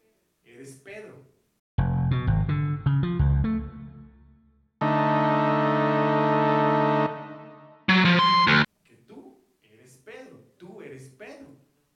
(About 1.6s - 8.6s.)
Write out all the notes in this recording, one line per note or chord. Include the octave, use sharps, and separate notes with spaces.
F1
B2
G#1
D3
C#3
F3
C#2
A3
D3 A3 D#4
F#3
F3
C6
D2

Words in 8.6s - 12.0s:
que tú eres Pedro, tú eres Pedro.